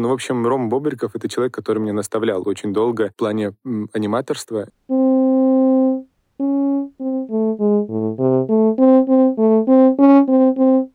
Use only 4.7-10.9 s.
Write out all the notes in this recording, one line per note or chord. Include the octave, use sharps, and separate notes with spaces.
C4
C#4
C4
A3
G#3
A2
C3
A3
C4
C4
A3
C4
C#4
C4
C4